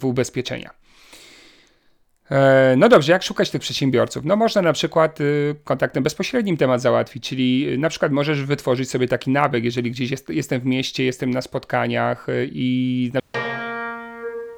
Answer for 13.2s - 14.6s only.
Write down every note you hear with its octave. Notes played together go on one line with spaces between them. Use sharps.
A#3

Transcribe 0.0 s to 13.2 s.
w ubezpieczenia. E, no dobrze, jak szukać tych przedsiębiorców? No można na przykład y, kontaktem bezpośrednim temat załatwić, czyli y, na przykład możesz wytworzyć sobie taki nawyk, jeżeli gdzieś jest, jestem w mieście, jestem na spotkaniach y, i na